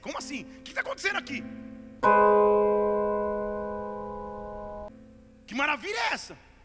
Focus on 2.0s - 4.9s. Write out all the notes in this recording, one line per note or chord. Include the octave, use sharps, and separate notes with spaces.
G#3 B4 C5